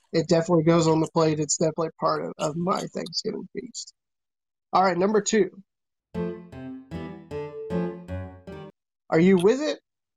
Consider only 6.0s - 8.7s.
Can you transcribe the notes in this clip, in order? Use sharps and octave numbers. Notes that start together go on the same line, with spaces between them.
F3 A3
C3
E3 G3 B3
D3
F3 A3 C#4
F#2
D#3 G3